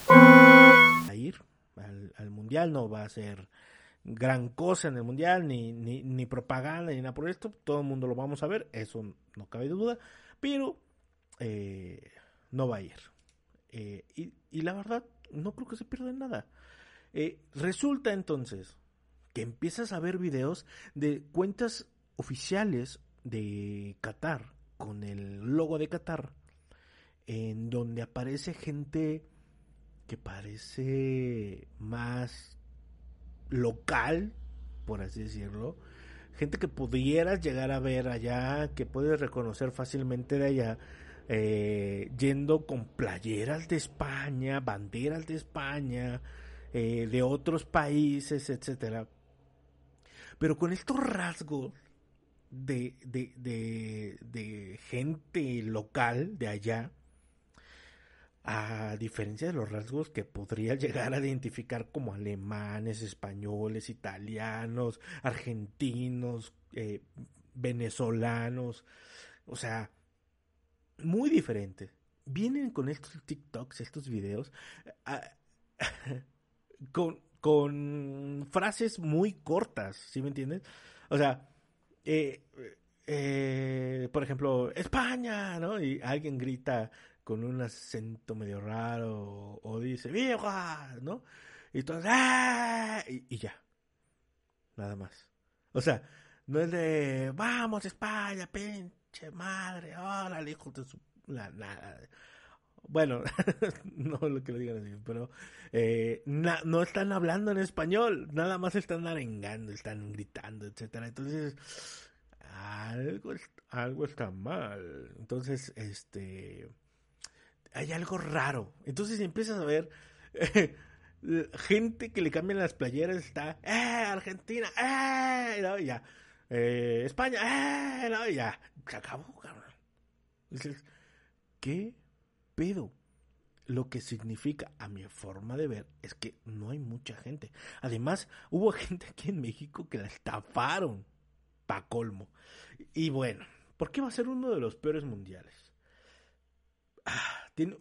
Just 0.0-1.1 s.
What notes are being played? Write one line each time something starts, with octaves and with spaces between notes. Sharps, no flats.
E3 B3 C4 A4 B4 C#6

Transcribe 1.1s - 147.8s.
a ir al, mundial, no va a hacer gran cosa en el mundial, ni, ni, ni propaganda, ni nada por esto, todo el mundo lo vamos a ver, eso no cabe duda, pero eh, no va a ir. Eh, y, la verdad, no creo que se pierda nada. Eh, resulta entonces que empiezas a ver videos de cuentas oficiales de Qatar con el logo de Qatar en donde aparece gente que parece más local, por así decirlo, gente que pudieras llegar a ver allá, que puedes reconocer fácilmente de allá, eh, yendo con playeras de España, banderas de España, eh, de otros países, etcétera. Pero con estos rasgos de, de, de, de gente local de allá, a diferencia de los rasgos que podría llegar a identificar como alemanes, españoles, italianos, argentinos, eh, venezolanos, o sea, muy diferente. Vienen con estos TikToks, estos videos, con, con frases muy cortas, ¿sí me entiendes? O sea, eh, eh, por ejemplo, España, ¿no? Y alguien grita con un acento medio raro o, dice ¡Viva! ¿no? Y entonces ¡Ah! y, ya. Nada más. O sea, no es de vamos España, pinche madre, órale, hijo de su. Bueno, no lo que lo digan así, pero eh, no están hablando en español, nada más están arengando, están gritando, etcétera. Entonces, algo, algo está mal. Entonces, este, hay algo raro. Entonces empiezas a ver gente que le cambian las playeras, está, ¡eh! Argentina, ¡eh! No, ya. Eh, España, ¡eh! Ya. Se acabó, cabrón. Dices, ¿qué pedo? Lo que significa, a mi forma de ver, es que no hay mucha gente. Además, hubo gente aquí en México que la estafaron. Pa' colmo. Y bueno, ¿por qué va a ser uno de los peores mundiales? Ah, tiene